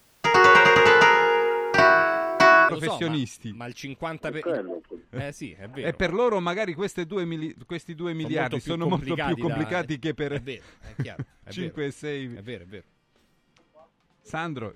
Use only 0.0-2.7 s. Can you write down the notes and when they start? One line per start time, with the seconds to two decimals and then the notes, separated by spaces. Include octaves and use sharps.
0.24 G#4 A#4
0.34 F#4 G#4
0.44 B4 C#5
0.55 A#4 C5
0.65 G#4 A#4
0.76 G#4 A#4
0.85 A4 B4
1.01 G#4 A#4
1.74 E4 F#4 G4
2.40 E4 F#4